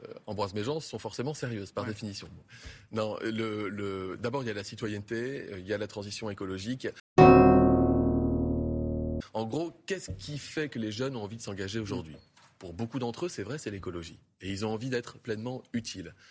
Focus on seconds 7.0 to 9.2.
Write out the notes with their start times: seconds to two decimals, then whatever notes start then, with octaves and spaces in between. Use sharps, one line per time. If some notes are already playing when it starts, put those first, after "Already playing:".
7.18 D#1 C4 F#4